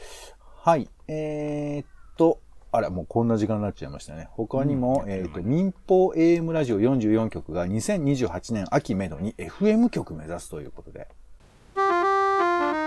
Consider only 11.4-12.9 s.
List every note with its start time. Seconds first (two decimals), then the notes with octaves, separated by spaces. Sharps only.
11.77 G4
11.89 F4
12.02 G4
12.39 F4
12.60 D4
12.71 D#4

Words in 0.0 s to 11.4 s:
はい。えー、っと、あら、もうこんな時間になっちゃいましたね。他にも、うんえーっと、民放 AM ラジオ44局が2028年秋めどに FM 局目指すということで。